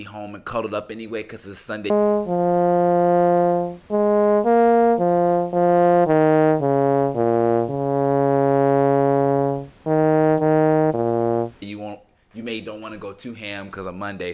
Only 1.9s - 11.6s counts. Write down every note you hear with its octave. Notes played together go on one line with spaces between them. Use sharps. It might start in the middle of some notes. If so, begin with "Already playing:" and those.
Already playing: G#3
F3
G#3
A#3
F3
F3
D#3
C#3
A#2
C#3
D#3
D#3
A#2